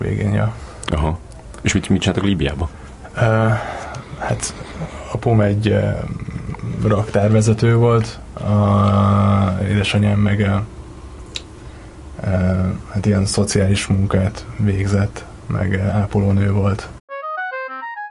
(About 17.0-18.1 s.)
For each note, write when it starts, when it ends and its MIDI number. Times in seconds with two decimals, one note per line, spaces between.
17.10 17.19 73
17.23 17.34 75
17.37 17.47 78
17.52 17.65 72
17.69 17.80 60
17.82 17.93 82
17.96 18.06 80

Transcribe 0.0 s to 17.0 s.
végén, ja. Aha. És mit, mit csináltak Líbiába? Uh, hát apum egy uh, raktárvezető volt, a édesanyám meg uh, uh, hát ilyen szociális munkát végzett, meg uh, ápolónő volt,